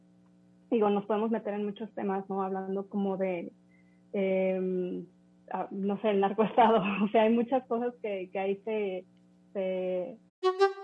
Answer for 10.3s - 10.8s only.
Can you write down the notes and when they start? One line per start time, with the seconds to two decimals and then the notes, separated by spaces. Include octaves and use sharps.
10.43 F#4
10.59 G4